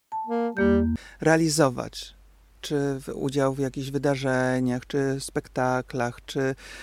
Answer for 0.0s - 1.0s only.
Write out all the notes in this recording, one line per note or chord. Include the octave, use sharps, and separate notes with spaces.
A5
A#3
E2 G3 A#3 G6